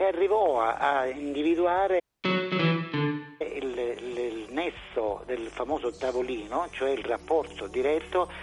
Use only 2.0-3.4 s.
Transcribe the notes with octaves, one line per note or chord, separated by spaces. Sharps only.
F#3
F#3
E3
D3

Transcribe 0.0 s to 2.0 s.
arrivò a, a individuare